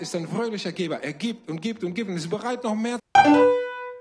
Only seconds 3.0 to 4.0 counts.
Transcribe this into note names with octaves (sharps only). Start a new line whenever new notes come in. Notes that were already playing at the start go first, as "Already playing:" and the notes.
G5
D4
B4